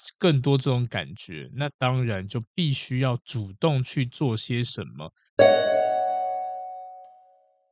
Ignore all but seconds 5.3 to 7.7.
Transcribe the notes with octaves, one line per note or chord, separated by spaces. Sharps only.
C#5 D#5 F#5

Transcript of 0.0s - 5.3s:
更多这种感觉，那当然就必须要主动去做些什么。